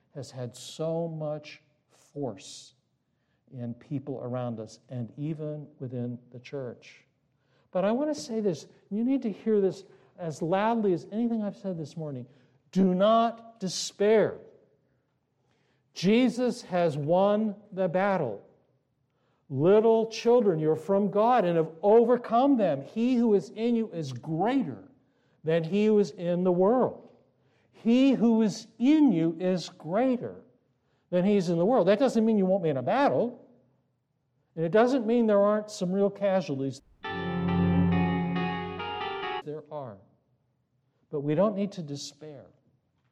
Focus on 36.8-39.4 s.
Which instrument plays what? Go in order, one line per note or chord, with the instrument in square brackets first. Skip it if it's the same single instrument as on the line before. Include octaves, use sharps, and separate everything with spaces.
[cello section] F#2 C#3 F3 [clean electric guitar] G4 A4
[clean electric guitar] G4 A4
F#4 G#4
F#4 G#4
G#4 A#4
G4 A4
F#4 G#4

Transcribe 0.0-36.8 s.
has had so much force in people around us and even within the church. But I want to say this you need to hear this as loudly as anything I've said this morning. Do not despair. Jesus has won the battle. Little children, you're from God and have overcome them. He who is in you is greater than he who is in the world. He who is in you is greater than he's in the world. That doesn't mean you won't be in a battle. And it doesn't mean there aren't some real casualties.